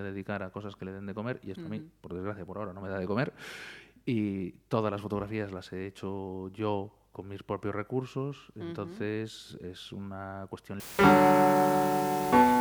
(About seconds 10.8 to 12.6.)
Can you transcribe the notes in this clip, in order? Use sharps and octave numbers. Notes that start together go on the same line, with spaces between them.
G3
D3 F#3
B2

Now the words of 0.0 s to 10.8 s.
dedicar a cosas que le den de comer, y esto a mí, por desgracia, por ahora no me da de comer. Y todas las fotografías las he hecho yo con mis propios recursos, entonces es una cuestión